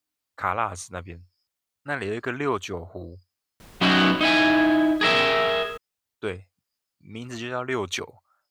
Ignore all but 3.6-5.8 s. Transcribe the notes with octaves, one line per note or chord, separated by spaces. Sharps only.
F#3 B3 C#4 D#4 E4 F#4
D#4 E4 G#5
G#4 A#4 E5